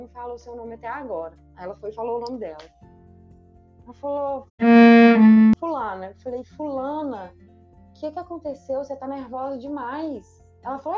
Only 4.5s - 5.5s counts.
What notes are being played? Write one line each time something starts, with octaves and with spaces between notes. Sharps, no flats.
A#3
A3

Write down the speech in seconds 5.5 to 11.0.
Fulana. Eu falei: Fulana, o que que aconteceu? Você tá nervosa demais. Ela falou,